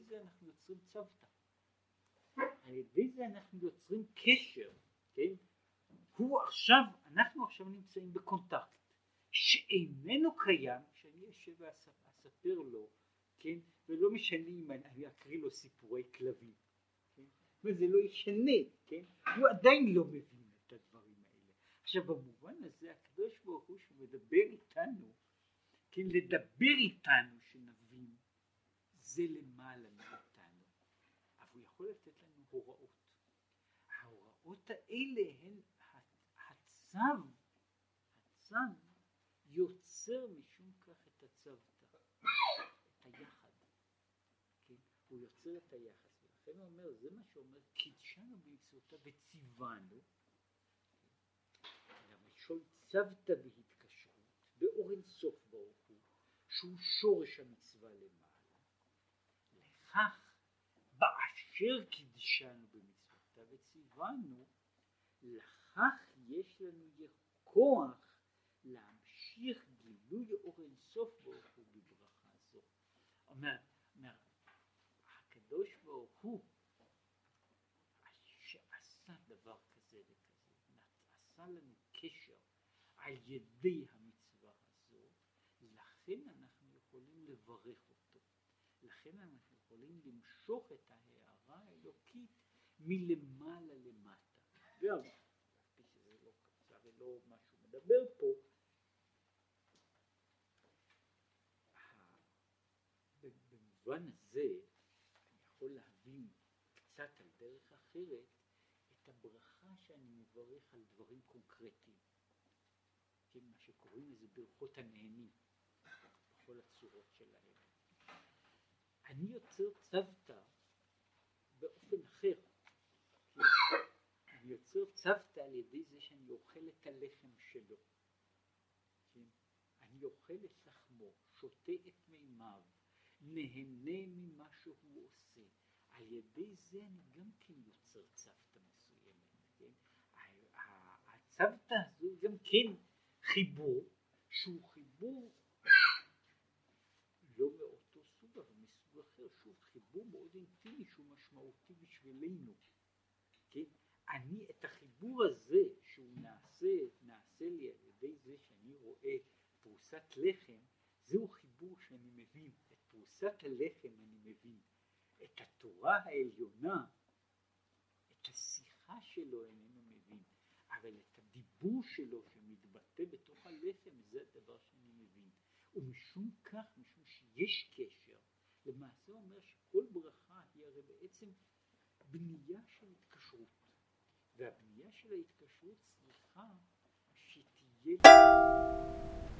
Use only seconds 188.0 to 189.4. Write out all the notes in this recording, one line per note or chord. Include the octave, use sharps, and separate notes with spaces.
E4 G4 E5 F5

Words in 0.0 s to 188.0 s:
זה אנחנו יוצרים צוותא. על ידי זה אנחנו יוצרים קשר, כן? הוא עכשיו, אנחנו עכשיו נמצאים בקונטקט. שאיננו קיים כשאני אשב ואספר לו, כן, ולא משנה אם אני אקריא לו סיפורי כלבים, כן, וזה לא ישנה, כן, הוא עדיין לא מבין את הדברים האלה. עכשיו במובן הזה הקדוש ברוך הוא שהוא מדבר איתנו, כן, לדבר איתנו שנבין, זה למעלה מאיתנו, אבל הוא יכול לתת לנו הוראות. ההוראות האלה הן הצו, הצו יוצר משום כך את הצוותא, את היחד. כן? הוא יוצר את היחס, ולכן הוא אומר, זה מה שאומר, קידשנו במצוותיו וציוונו, למשול צוותא והתקשרות, באור אינסוף ברוך שהוא שורש המצווה למעלה. לכך, באשר קידשנו במצוותיו וציוונו, לכך יש לנו כוח להמשיך גילוי אור אינסוף ברוך הוא בברכה זו. אומר, אומר, הקדוש ברוך הוא שעשה דבר כזה וכזה, עשה לנו קשר על ידי המצווה הזו, לכן לברך אותו. לכן אנחנו יכולים למשוך את ההערה האלוקית מלמעלה למטה. ואגב, שזה לא, זה הרי לא מה שהוא מדבר פה, במובן הזה אני יכול להבין קצת על דרך אחרת את הברכה שאני מברך על דברים קונקרטיים. כן, מה שקוראים לזה ברכות הנהנים, בכל הצורות שלהם. אני יוצר צוותא באופן אחר. אני יוצר צוותא על ידי זה שאני אוכל את הלחם שלו. כן? אני אוכל את לחמו, שותה את מימיו, נהנה ממה שהוא עושה. על ידי זה אני גם כן יוצר צוותא מסוימת, כן? הצוותא הזו גם כן חיבור, שהוא חיבור לא מאותו סוג, אבל מסוג אחר, שוב, חיבור מאוד אינטימי שהוא משמעותי בשבילנו, כן? אני, את החיבור הזה שהוא נעשה, נעשה לי על ידי זה שאני רואה פרוסת לחם, זהו חיבור שאני מבין, את פרוסת הלחם אני מבין, את התורה העליונה, את השיחה שלו איננו מבין, אבל את הדיבור שלו שמתבטא בתוך הלחם זה הדבר שאני מבין. ומשום כך, משום שיש קשר, למעשה אומר שכל ברכה היא הרי בעצם בנייה של התקשרות. והבנייה של ההתקשרות צריכה שתהיה